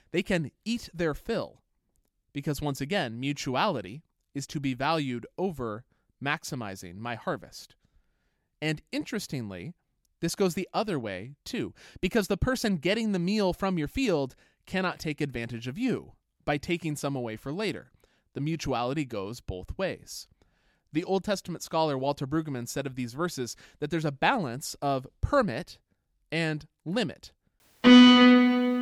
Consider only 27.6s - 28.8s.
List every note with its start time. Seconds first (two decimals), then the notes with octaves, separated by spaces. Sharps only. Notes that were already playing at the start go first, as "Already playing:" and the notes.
27.84 B3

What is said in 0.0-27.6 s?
they can eat their fill. Because once again, mutuality is to be valued over maximizing my harvest. And interestingly, this goes the other way too, because the person getting the meal from your field cannot take advantage of you by taking some away for later. The mutuality goes both ways. The Old Testament scholar Walter Brueggemann said of these verses that there's a balance of permit and limit,